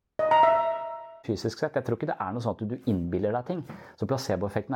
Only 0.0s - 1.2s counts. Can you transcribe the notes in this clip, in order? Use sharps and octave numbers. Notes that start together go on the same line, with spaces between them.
D#5
A#5
E5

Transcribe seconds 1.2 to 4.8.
fysisk sett. Jeg tror ikke det er noe sånn at du innbiller deg ting. Så placeboeffekten